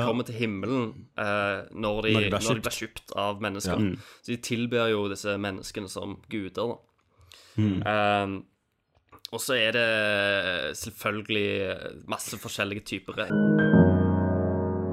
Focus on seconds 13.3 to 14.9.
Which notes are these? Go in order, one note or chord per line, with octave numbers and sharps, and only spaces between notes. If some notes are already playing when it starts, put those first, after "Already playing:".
Already playing: D#3 G#3 F6 F#6
D#3
G6
F#2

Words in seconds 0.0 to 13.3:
kommer til himmelen eh, når, de, Når de blir når de kjøpt. blir kjøpt av mennesker. Ja. Mm. Så de tilber jo disse menneskene som guder. da. Mm. Um, og så er det selvfølgelig masse forskjellige typer